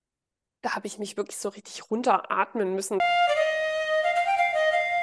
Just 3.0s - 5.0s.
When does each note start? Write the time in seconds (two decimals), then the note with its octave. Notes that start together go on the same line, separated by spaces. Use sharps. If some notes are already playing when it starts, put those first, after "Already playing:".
Already playing: F5
3.29 D5
3.36 D#5
4.03 F5
4.16 F5
4.27 G5
4.38 F5
4.54 D#5
4.72 F5